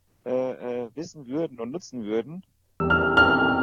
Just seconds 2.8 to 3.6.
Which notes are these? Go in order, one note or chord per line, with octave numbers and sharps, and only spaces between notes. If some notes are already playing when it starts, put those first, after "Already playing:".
Already playing: E2 E3 G3 E6
F6
F6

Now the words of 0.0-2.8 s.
äh, äh, wissen würden und nutzen würden,